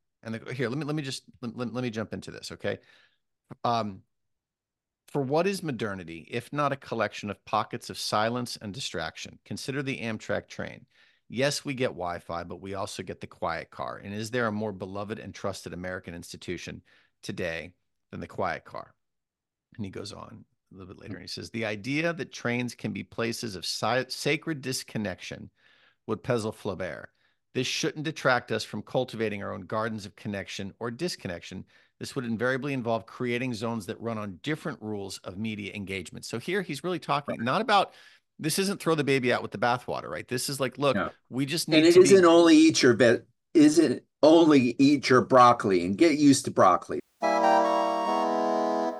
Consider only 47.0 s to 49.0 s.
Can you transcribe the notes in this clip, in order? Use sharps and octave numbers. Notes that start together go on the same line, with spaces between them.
G3 A#3 E4 E5 G#5
G5 A#5
A#5 C#6
G#3 B3 E4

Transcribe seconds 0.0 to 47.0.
and the, here let me let me just let, let me jump into this okay um for what is modernity if not a collection of pockets of silence and distraction? Consider the amtrak train. Yes we get wi-fi but we also get the quiet car. And is there a more beloved and trusted american institution today than the quiet car? And he goes on a little bit later and he says the idea that trains can be places of sacred disconnection would puzzle Flaubert. This shouldn't detract us from cultivating our own gardens of connection or disconnection. This would invariably involve creating zones that run on different rules of media engagement. So here he's really talking not about this isn't throw the baby out with the bathwater, right? This is like, look, no. we just need and it to isn't be... only eat your vet isn't only eat your broccoli and get used to broccoli.